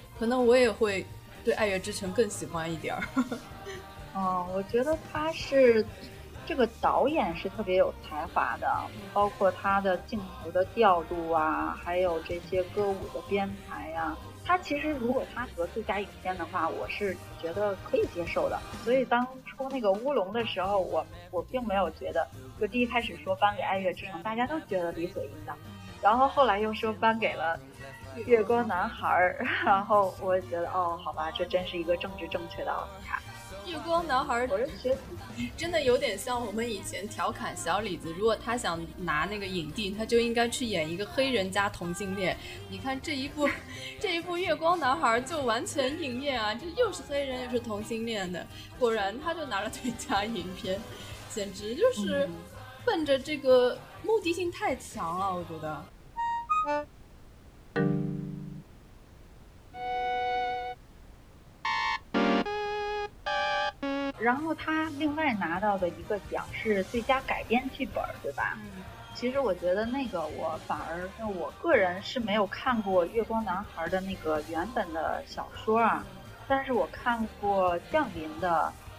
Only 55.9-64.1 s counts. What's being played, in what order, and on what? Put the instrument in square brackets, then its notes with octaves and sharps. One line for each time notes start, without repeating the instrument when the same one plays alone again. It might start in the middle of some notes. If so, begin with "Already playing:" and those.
[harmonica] A#5
D#6
D4
[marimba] D3 F3 G3 D4 G4 A#4
[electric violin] B4 F#5
[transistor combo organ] A5 A#5 C6 C#6
G3 A#3 C#4 D4 F4
G#4
D5 G5 G#5
C#4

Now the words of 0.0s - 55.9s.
可能我也会对《爱乐之城》更喜欢一点儿。嗯， 我觉得他是。这个导演是特别有才华的，包括他的镜头的调度啊，还有这些歌舞的编排呀。他其实如果他得最佳影片的话，我是觉得可以接受的。所以当初那个乌龙的时候，我我并没有觉得，就第一开始说颁给《爱乐之城》，大家都觉得理所应当。然后后来又说颁给了《月光男孩》，然后我觉得哦，好吧，这真是一个政治正确的奥斯卡。月光男孩，我是觉得真的有点像我们以前调侃小李子，如果他想拿那个影帝，他就应该去演一个黑人加同性恋。你看这一部，这一部月光男孩就完全应验啊，这又是黑人又是同性恋的，果然他就拿了最佳影片，简直就是奔着这个目的性太强了，我觉得。